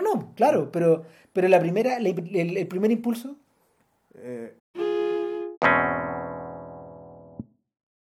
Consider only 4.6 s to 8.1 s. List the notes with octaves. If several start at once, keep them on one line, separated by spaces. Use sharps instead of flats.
F4 G#4
E2 G#2 B2 C4 C#4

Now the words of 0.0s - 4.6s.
no, claro, pero, pero la primera, la- el, el primer impulso, Eh,